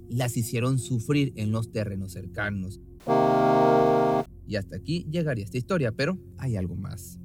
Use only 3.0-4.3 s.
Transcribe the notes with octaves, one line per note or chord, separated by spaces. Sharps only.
C3 D#3 A#3